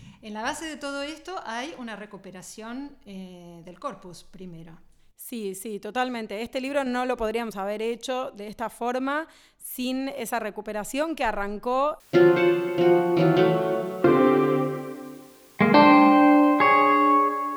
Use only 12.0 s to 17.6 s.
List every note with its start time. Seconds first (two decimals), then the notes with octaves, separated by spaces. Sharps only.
12.13 F3 F#3 F4
12.36 C5 F#5 A5
12.78 F3 F#4
13.17 E3 F#3 F4
13.37 F#3 A3
14.04 D3 C4 F4 G4 C5
15.61 G#3 A#3
15.74 D4 C5 G5
16.60 G#4 C#5